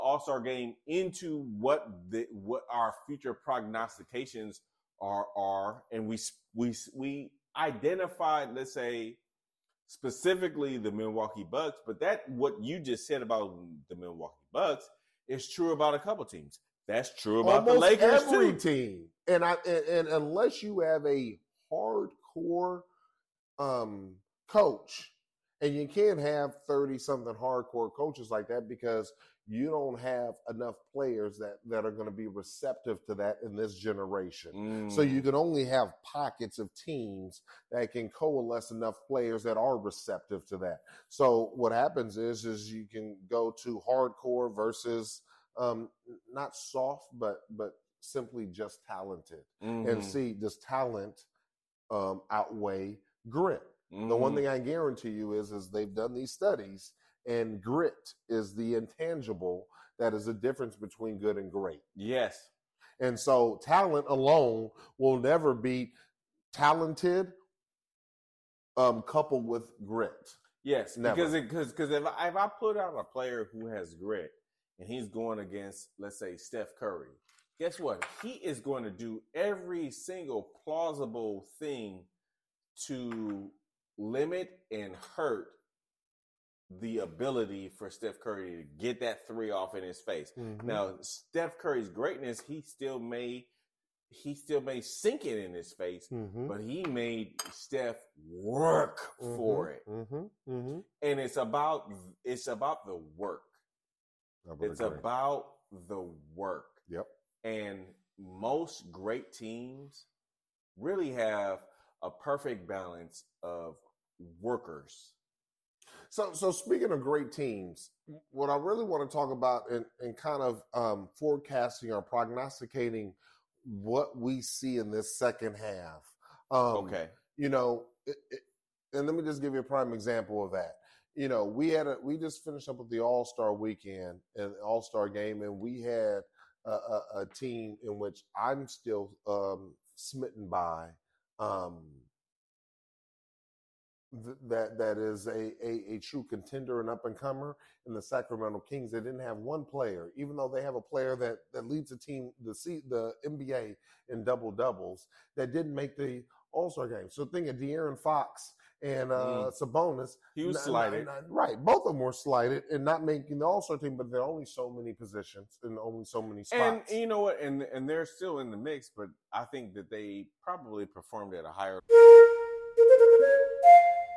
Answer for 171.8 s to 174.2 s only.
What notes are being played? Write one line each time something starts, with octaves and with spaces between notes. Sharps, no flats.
A#4
A#4
C5
A#4
A#4
C#5
F5